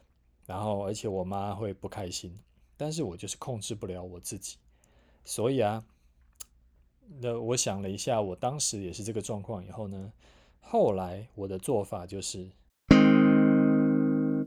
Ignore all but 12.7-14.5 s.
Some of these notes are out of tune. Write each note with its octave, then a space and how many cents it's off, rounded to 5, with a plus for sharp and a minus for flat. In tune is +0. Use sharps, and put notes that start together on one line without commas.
D#3 +0 G#3 +0 C4 +5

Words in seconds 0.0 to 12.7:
然后，而且我妈会不开心，但是我就是控制不了我自己。所以啊，那我想了一下，我当时也是这个状况。以后呢，后来我的做法就是，